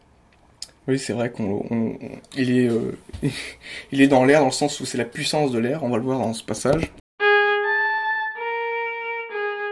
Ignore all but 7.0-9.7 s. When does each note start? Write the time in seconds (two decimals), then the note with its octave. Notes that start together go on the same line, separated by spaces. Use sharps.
7.20 G#4
7.65 A5
8.38 A#4
9.31 G#4